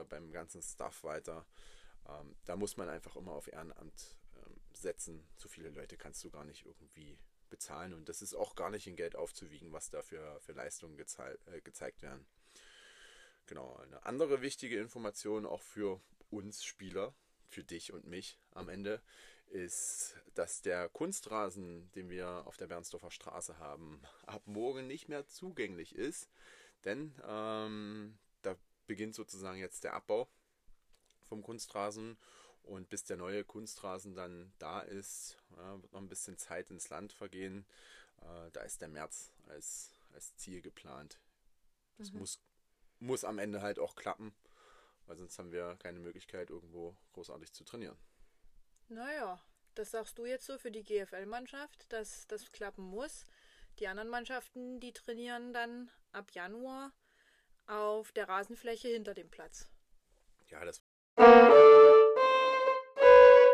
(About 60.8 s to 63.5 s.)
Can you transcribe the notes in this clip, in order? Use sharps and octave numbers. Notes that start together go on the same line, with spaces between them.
A#3 B3
A4 D5
C5
B4 C#5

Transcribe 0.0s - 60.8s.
beim ganzen Staff weiter. Ähm, da muss man einfach immer auf Ehrenamt ähm, setzen. Zu viele Leute kannst du gar nicht irgendwie bezahlen und das ist auch gar nicht in Geld aufzuwiegen, was da für, für Leistungen äh, gezeigt werden. Genau, eine andere wichtige Information auch für uns Spieler, für dich und mich am Ende, ist, dass der Kunstrasen, den wir auf der Bernsdorfer Straße haben, ab morgen nicht mehr zugänglich ist. Denn ähm, da beginnt sozusagen jetzt der Abbau vom Kunstrasen und bis der neue Kunstrasen dann da ist, ja, wird noch ein bisschen Zeit ins Land vergehen. Äh, da ist der März als, als Ziel geplant. Das muss, muss am Ende halt auch klappen, weil sonst haben wir keine Möglichkeit, irgendwo großartig zu trainieren. Naja, das sagst du jetzt so für die GFL-Mannschaft, dass das klappen muss. Die anderen Mannschaften, die trainieren dann ab Januar auf der Rasenfläche hinter dem Platz. Ja, das